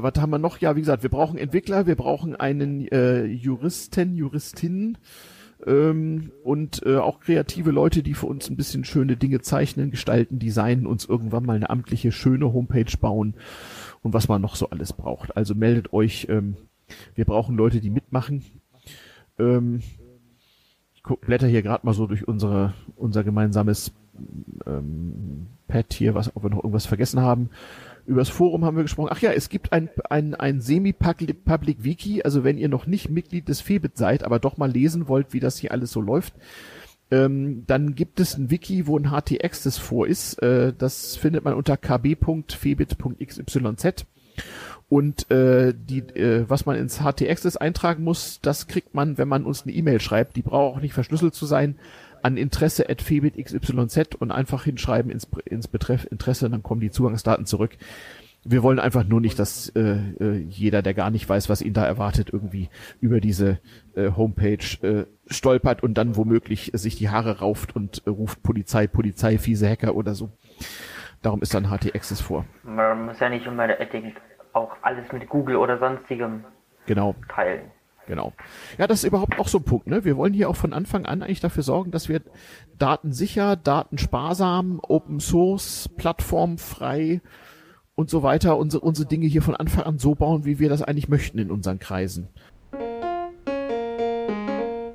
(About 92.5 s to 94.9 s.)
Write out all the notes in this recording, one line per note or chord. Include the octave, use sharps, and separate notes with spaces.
C#4
A#3
F4
C#4
A#3
A#3
G#3
C#4
A#3